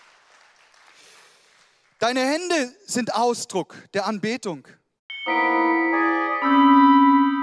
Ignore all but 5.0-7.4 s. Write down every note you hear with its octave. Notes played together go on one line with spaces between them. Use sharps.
C#7 G7
A#3 B3 D#4 E4 C5 D#6 B6 D7
G#4 D5 G#5
C4 C#4 B5 D#6 E6 G6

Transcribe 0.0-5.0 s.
Deine Hände sind Ausdruck der Anbetung.